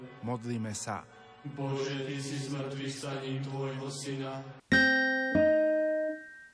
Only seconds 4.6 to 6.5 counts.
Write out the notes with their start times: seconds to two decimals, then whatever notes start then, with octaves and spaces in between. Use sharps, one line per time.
4.72 C4 G6 A#6
5.35 D#4